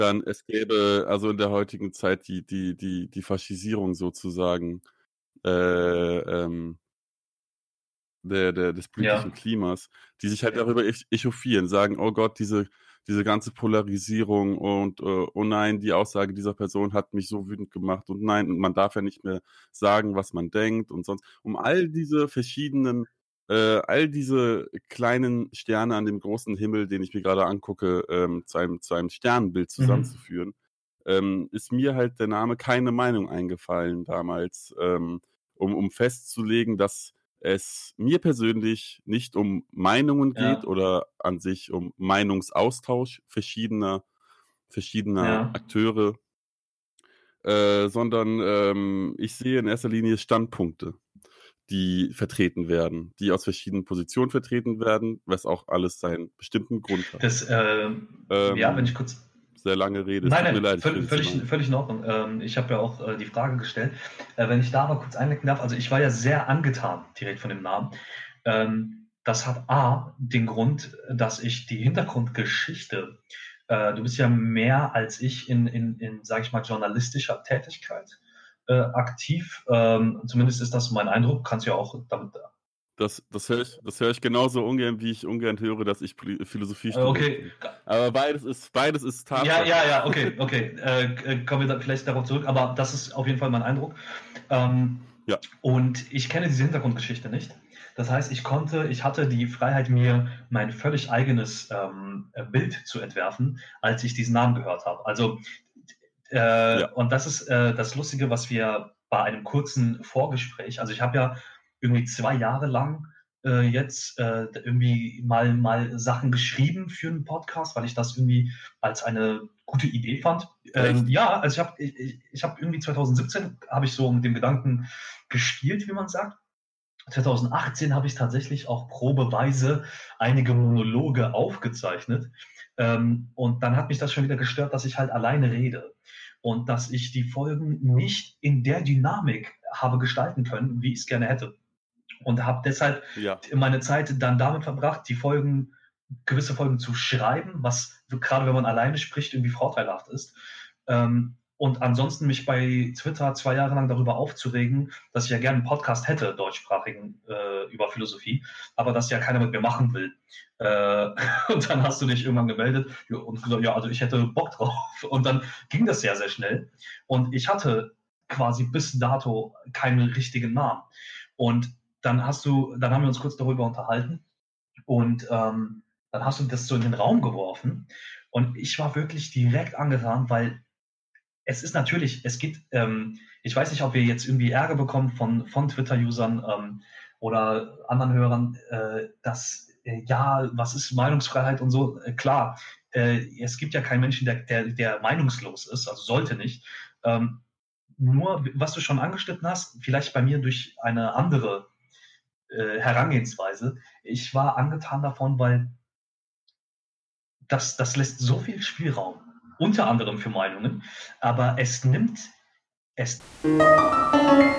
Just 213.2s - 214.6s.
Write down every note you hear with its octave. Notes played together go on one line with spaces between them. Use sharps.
D#3
D#5
D6
E6
D4
C#4
C7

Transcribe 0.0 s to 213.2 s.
dann, es gäbe also in der heutigen Zeit die, die, die, die Faschisierung sozusagen äh, ähm, der, der, des politischen ja. Klimas, die sich halt darüber echauffieren, sagen, oh Gott, diese, diese ganze Polarisierung und äh, oh nein, die Aussage dieser Person hat mich so wütend gemacht und nein, und man darf ja nicht mehr sagen, was man denkt und sonst. Um all diese verschiedenen, äh, all diese kleinen Sterne an dem großen Himmel, den ich mir gerade angucke, ähm, zu, einem, zu einem Sternenbild mhm. zusammenzuführen, mhm. ähm, ist mir halt der Name keine Meinung eingefallen damals, ähm, um, um festzulegen, dass es mir persönlich nicht um Meinungen geht ja. oder an sich um Meinungsaustausch verschiedener, verschiedener ja. Akteure, äh, sondern ähm, ich sehe in erster Linie Standpunkte, die vertreten werden, die aus verschiedenen Positionen vertreten werden, was auch alles seinen bestimmten Grund hat. Das, äh, ähm, ja, wenn ich kurz sehr lange Rede. Nein, nein, leid, völlig, völlig, völlig in Ordnung. Ähm, ich habe ja auch äh, die Frage gestellt. Äh, wenn ich da aber kurz einlenken darf, also ich war ja sehr angetan direkt von dem Namen. Ähm, das hat A, den Grund, dass ich die Hintergrundgeschichte, äh, du bist ja mehr als ich in, in, in sage ich mal, journalistischer Tätigkeit äh, aktiv. Ähm, zumindest ist das mein Eindruck. Kannst ja auch damit Das, das höre ich, das höre ich genauso ungern, wie ich ungern höre, dass ich Philosophie studiere. Okay. Aber beides ist, beides ist Tatsache. Ja, ja, ja, okay, okay. Äh, äh, kommen wir dann vielleicht darauf zurück, aber das ist auf jeden Fall mein Eindruck. Ähm, ja. Und ich kenne diese Hintergrundgeschichte nicht. Das heißt, ich konnte, ich hatte die Freiheit, mir mein völlig eigenes ähm, Bild zu entwerfen, als ich diesen Namen gehört habe. Also, äh, ja. und das ist äh, das Lustige, was wir bei einem kurzen Vorgespräch, also ich habe ja irgendwie zwei Jahre lang äh, jetzt äh, irgendwie mal, mal Sachen geschrieben für einen Podcast, weil ich das irgendwie als eine gute Idee fand. Ähm, ja, also ich habe ich, ich hab irgendwie 2017 habe ich so mit dem Gedanken gespielt, wie man sagt. 2018 habe ich tatsächlich auch probeweise einige Monologe aufgezeichnet. Ähm, und dann hat mich das schon wieder gestört, dass ich halt alleine rede und dass ich die Folgen nicht in der Dynamik habe gestalten können, wie ich es gerne hätte und habe deshalb ja. meine Zeit dann damit verbracht, die Folgen, gewisse Folgen zu schreiben, was gerade wenn man alleine spricht, irgendwie vorteilhaft ist. Ähm, und ansonsten mich bei Twitter zwei Jahre lang darüber aufzuregen, dass ich ja gerne einen Podcast hätte, deutschsprachigen, äh, über Philosophie, aber das ja keiner mit mir machen will. Äh, und dann hast du dich irgendwann gemeldet und gesagt, ja, also ich hätte Bock drauf. Und dann ging das sehr, sehr schnell. Und ich hatte quasi bis dato keinen richtigen Namen. Und dann hast du, dann haben wir uns kurz darüber unterhalten und ähm, dann hast du das so in den Raum geworfen und ich war wirklich direkt angetan, weil es ist natürlich, es gibt, ähm, ich weiß nicht, ob wir jetzt irgendwie Ärger bekommen von, von Twitter-Usern ähm, oder anderen Hörern, äh, dass, äh, ja, was ist Meinungsfreiheit und so, äh, klar, äh, es gibt ja keinen Menschen, der, der, der meinungslos ist, also sollte nicht. Ähm, nur, was du schon angeschnitten hast, vielleicht bei mir durch eine andere äh, Herangehensweise. Ich war angetan davon, weil das, das lässt so viel Spielraum, unter anderem für Meinungen, aber es nimmt, es